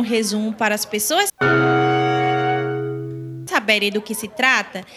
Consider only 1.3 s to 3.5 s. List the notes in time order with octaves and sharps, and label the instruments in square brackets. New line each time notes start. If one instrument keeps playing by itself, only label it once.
[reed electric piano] C3 E4 [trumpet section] A#3 C#5 F#5 [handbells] G#4 F6 [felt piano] F#6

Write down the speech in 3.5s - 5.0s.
saberem do que se trata,